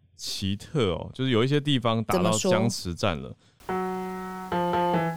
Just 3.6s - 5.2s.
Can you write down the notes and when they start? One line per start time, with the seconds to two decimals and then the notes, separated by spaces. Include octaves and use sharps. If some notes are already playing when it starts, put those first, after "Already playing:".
3.69 F#3
4.52 F3
4.73 F3
4.94 E3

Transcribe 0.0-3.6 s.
奇特哦，就是有一些地方打到僵持战了，